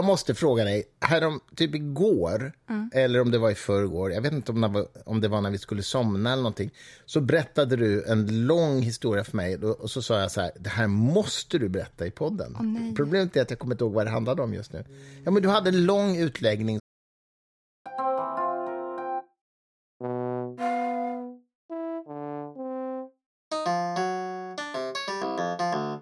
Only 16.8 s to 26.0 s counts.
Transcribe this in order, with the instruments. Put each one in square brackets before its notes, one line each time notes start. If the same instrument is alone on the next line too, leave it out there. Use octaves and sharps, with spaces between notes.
[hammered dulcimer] G5
C4
E3
F4
A#4
G5
[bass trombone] B2
[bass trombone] B3 [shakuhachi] F5
[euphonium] E4
D3
C4
[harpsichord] D#4
F3
F#3
D4
C3
C#5
G3
C2
F2
F3
D2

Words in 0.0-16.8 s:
måste fråga dig. Härom, typ igår, Mm. eller om det var i förrgår, jag vet inte om det, var, om det var när vi skulle somna eller någonting, så berättade du en lång historia för mig och så sa jag så här, det här måste du berätta i podden. nej. Problemet är att jag kommer inte ihåg vad det handlade om just nu. Ja, men du hade en lång utläggning